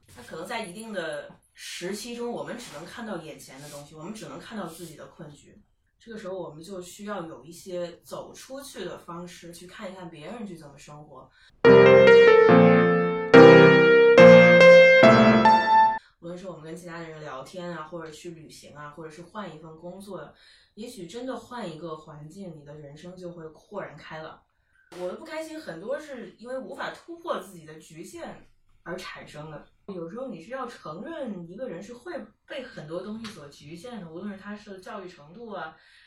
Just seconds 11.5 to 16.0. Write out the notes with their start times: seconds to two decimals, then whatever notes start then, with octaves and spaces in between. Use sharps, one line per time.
11.64 F2 C3 G3 A#4
11.86 C5
12.07 A#4
12.27 A4
12.48 A#2 F3 C4
13.34 C3 E3 G3 C4 A#4
14.18 A#2 F3 A#3 C5
14.61 C5
15.02 C2 A#2 A3 E5
15.45 A5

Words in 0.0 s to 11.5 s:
那可能在一定的时期中，我们只能看到眼前的东西，我们只能看到自己的困局。这个时候，我们就需要有一些走出去的方式，去看一看别人去怎么生活。